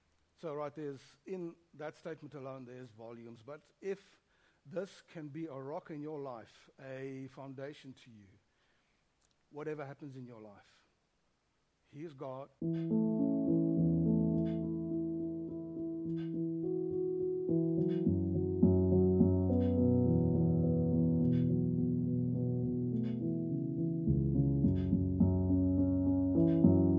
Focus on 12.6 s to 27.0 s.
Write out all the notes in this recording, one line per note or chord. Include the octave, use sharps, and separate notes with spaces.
E3
A3
C#4
E3
E2
A3
E3
E4
E4
E4
E4
E4
E3
E3
F#4
F#4
F#4
E3
F#3
F#2
F#3
F#2
F#3
F#2
B3
B2
E2
E2
B3
E2
B2
F#3
B2
B2
B2
B2
A3
E3
C#3
E3
C#2
C#3
F#2
F#2
F#2
C#4
C#4
C#4
E3
F#2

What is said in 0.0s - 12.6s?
so, right, there's in that statement alone, there's volumes. But if this can be a rock in your life, a foundation to you, whatever happens in your life. He is God.